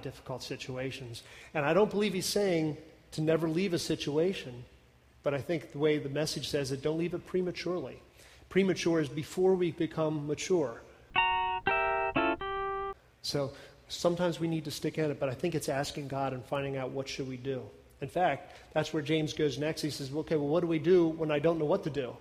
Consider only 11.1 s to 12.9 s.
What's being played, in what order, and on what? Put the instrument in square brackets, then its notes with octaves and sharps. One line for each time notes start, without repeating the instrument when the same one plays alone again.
[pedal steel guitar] F#4 A#5
G4 A#4 E5
C#4 E4 F4 A4
G4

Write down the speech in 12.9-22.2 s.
So sometimes we need to stick at it, but I think it's asking God and finding out what should we do. In fact, that's where James goes next. He says, okay, well, what do we do when I don't know what to do?